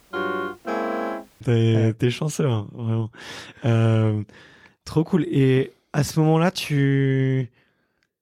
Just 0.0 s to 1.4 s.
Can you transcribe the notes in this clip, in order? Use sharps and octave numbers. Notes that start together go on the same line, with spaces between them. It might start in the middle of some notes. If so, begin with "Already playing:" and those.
G2 F#3 F4 F#4
G#3 A#3 C4 C#4 E4